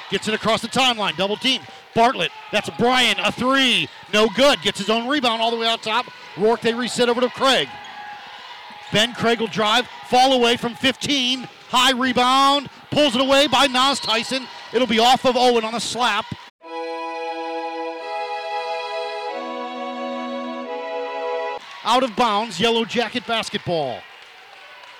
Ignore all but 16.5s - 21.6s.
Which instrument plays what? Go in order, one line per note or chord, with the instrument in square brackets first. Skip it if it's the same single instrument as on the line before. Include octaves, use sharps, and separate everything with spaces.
[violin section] E4 B4 G#5
G#4 B4 E5 G#5
B3 E4 C#5 F#5
C#4 G#4 B4 E5